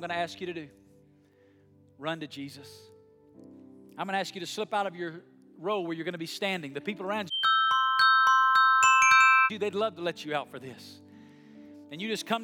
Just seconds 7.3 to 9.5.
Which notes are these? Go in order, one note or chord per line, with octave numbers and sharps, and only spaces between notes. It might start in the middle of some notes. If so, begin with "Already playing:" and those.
Already playing: G7
E6 G6
C6
E6 G6
C6
E6 G6
C6 E7
D7
E6 G6
E7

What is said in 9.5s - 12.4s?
you, they'd love to let you out for this. And you just come